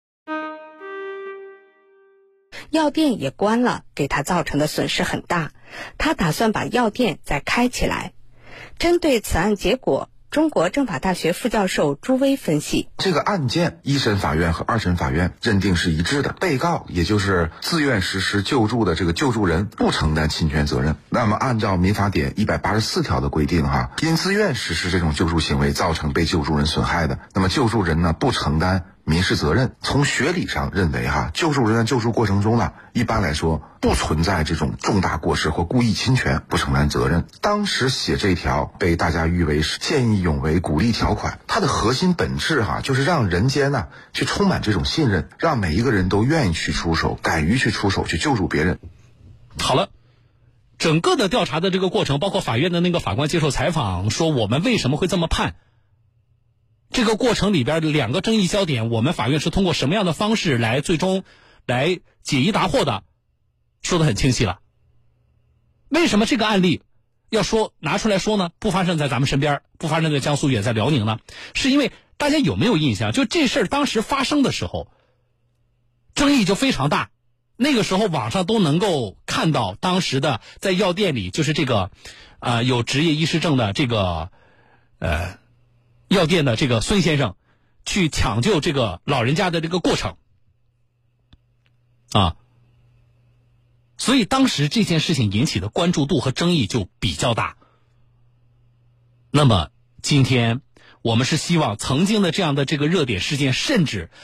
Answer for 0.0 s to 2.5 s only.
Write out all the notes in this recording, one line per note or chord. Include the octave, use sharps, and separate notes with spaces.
D#4
G4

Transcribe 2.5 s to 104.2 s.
药店也关了，给他造成的损失很大。他打算把药店再开起来。针对此案结果。中国政法大学副教授朱威分析：这个案件，一审法院和二审法院认定是一致的，被告也就是自愿实施救助的这个救助人不承担侵权责任。那么，按照民法典一百八十四条的规定，哈，因自愿实施这种救助行为造成被救助人损害的，那么救助人呢不承担。民事责任从学理上认为，哈，救助人员救助过程中呢，一般来说不存在这种重大过失或故意侵权，不承担责任。当时写这条被大家誉为是见义勇为鼓励条款，它的核心本质哈，就是让人间呢去充满这种信任，让每一个人都愿意去出手，敢于去出手去救助别人。好了，整个的调查的这个过程，包括法院的那个法官接受采访说，我们为什么会这么判？这个过程里边的两个争议焦点，我们法院是通过什么样的方式来最终来解疑答惑的？说的很清晰了。为什么这个案例要说拿出来说呢？不发生在咱们身边，不发生在江苏，也在辽宁呢？是因为大家有没有印象？就这事儿当时发生的时候，争议就非常大。那个时候网上都能够看到当时的在药店里，就是这个啊有执业医师证的这个呃。药店的这个孙先生，去抢救这个老人家的这个过程，啊，所以当时这件事情引起的关注度和争议就比较大。那么今天我们是希望曾经的这样的这个热点事件，甚至